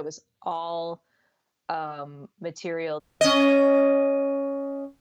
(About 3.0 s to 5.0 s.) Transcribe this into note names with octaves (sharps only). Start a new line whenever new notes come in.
C#4 D#5